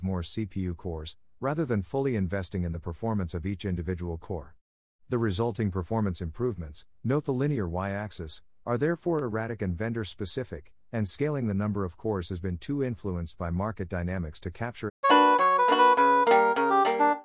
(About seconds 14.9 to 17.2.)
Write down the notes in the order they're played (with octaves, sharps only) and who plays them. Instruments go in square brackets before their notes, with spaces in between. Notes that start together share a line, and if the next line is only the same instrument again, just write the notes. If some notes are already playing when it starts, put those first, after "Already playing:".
[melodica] C#5
[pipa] A#3 D4 F#4 [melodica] B4
[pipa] F#3 [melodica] C#5
[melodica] B4
[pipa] A#3 D4 F#4
[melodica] B4
[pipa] C#3 [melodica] B4
[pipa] G3 A#3 [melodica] A#4
[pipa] C#3 [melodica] A#4
[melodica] G4
[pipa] G3 A#3
[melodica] D4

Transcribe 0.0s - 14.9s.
more CPU cores, rather than fully investing in the performance of each individual core. The resulting performance improvements, note the linear y axis, are therefore erratic and vendor specific, and scaling the number of cores has been too influenced by market dynamics to capture